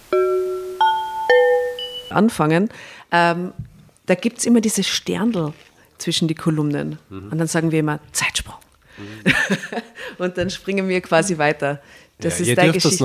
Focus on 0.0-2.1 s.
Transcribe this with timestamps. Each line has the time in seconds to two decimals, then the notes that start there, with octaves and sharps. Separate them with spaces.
0.13 F#4
0.81 A5
1.30 B4
1.79 F#7